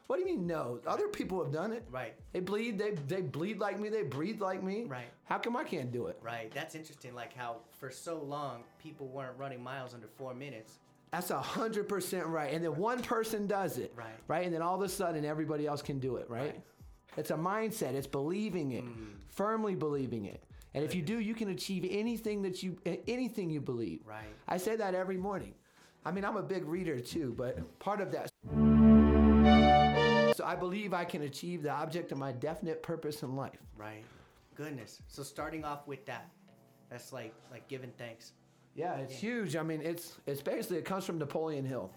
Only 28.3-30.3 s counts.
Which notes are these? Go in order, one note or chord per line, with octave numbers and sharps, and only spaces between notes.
D2 D3 A3
D5 F#5
A#4 D5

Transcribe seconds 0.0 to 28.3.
What do you mean no? Other people have done it. Right. They bleed. They they bleed like me. They breathe like me. Right. How come I can't do it? Right. That's interesting. Like how for so long people weren't running miles under four minutes. That's a hundred percent right. And then one person does it. Right. Right. And then all of a sudden everybody else can do it. Right. Right. It's a mindset. It's believing it, Mm. firmly believing it. And if you do, you can achieve anything that you anything you believe. Right. I say that every morning. I mean, I'm a big reader too, but part of that.